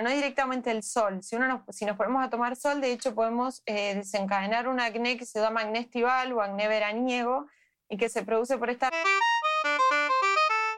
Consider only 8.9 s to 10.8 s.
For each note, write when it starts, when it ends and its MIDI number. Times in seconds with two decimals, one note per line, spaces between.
8.91 9.04 64
9.04 9.15 67
9.20 9.37 82
9.43 9.61 75
9.64 9.74 62
9.78 9.91 72
9.91 10.06 62
10.09 10.22 72
10.22 10.35 67
10.36 10.46 75
10.49 10.71 69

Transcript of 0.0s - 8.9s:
no directamente el sol. Si, uno nos, si nos ponemos a tomar sol, de hecho podemos eh, desencadenar un acné que se llama acné estival o acné veraniego y que se produce por esta